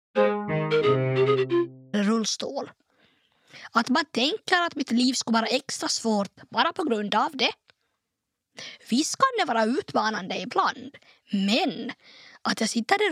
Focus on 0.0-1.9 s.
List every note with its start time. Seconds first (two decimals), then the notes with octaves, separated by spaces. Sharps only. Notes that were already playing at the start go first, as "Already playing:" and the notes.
0.16 G#3 C5
0.49 D#3
0.71 A#4
0.82 C3 G#4
1.16 G4
1.26 G#4
1.37 G4
1.50 F4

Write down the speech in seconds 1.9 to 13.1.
i rullstol. Att man tänker att mitt liv skulle vara extra svårt bara på grund av det. Visst kan det vara utmanande ibland, men att jag sitter